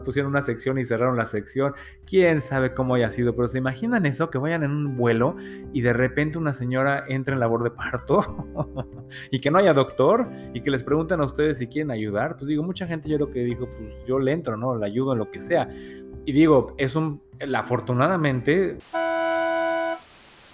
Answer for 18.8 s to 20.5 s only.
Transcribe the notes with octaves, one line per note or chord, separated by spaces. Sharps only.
E4 F#5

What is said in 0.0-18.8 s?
pusieron una sección y cerraron la sección. Quién sabe cómo haya sido, pero se imaginan eso, que vayan en un vuelo y de repente una señora entra en labor de parto y que no haya doctor y que les pregunten a ustedes si quieren ayudar. Pues digo, mucha gente yo lo que dijo, pues yo le entro, ¿no? Le ayudo en lo que sea. Y digo, es un, afortunadamente,